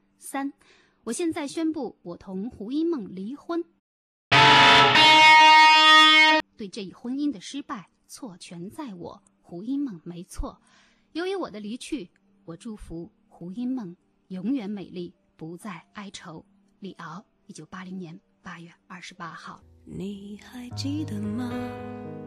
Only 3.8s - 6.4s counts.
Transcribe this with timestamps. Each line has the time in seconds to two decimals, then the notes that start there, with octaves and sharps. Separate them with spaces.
4.32 C#3 A4
4.96 D#4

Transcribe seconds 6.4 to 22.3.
对这一婚姻的失败，错全在我，胡一梦没错。由于我的离去，我祝福胡一梦永远美丽，不再哀愁。李敖，一九八零年八月二十八号。你还记得吗？